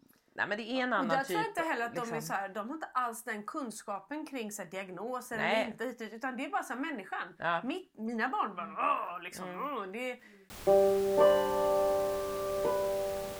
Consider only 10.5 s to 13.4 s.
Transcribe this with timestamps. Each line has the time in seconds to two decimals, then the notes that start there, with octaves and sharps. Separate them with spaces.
10.67 G3
11.17 D4 C5 D5 B5
12.65 B4